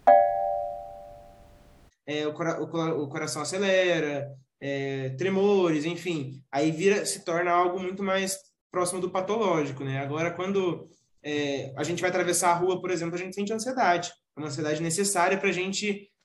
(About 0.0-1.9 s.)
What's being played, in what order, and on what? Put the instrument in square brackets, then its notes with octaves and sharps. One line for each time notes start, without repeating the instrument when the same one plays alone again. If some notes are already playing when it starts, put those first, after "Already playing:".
[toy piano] D5 F5 G5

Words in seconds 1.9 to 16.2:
é, o, o, coração acelera, é, tremores, enfim, aí vira, se torna algo muito mais próximo do patológico, né? Agora, quando é, a gente vai atravessar a rua, por exemplo, a gente sente ansiedade, é uma ansiedade necessária para a gente